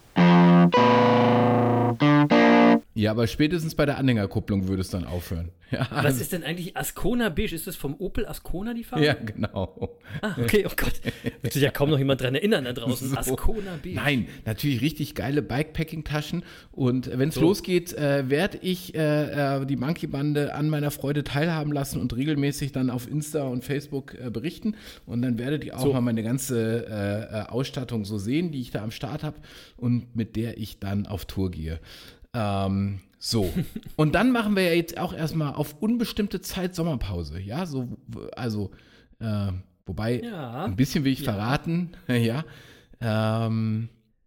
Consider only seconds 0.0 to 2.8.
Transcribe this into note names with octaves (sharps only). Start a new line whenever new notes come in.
F2 F3
A#2 B4
D3
A#3 D4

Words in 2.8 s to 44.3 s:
ja, aber spätestens bei der Anhängerkupplung würde es dann aufhören. Ja, Was also, ist denn eigentlich Ascona Beige? Ist das vom Opel Ascona die Farbe? ja genau. Ah, okay, oh Gott. Wird sich ja kaum noch jemand dran erinnern da draußen. So. Ascona Beige. Nein, natürlich richtig geile Bikepacking-Taschen. Und wenn es losgeht, äh, werde ich äh, äh, die Monkey-Bande an meiner Freude teilhaben lassen und regelmäßig dann auf Insta und Facebook äh, berichten. Und dann werdet ihr auch So. mal meine ganze äh, äh, Ausstattung so sehen, die ich da am Start habe und mit der ich dann auf Tour gehe. Ähm, so. Und dann machen wir ja jetzt auch erstmal auf unbestimmte Zeit Sommerpause. Ja, so, also, äh, wobei, Ja. ein bisschen will ich Ja. verraten, ja. Ähm,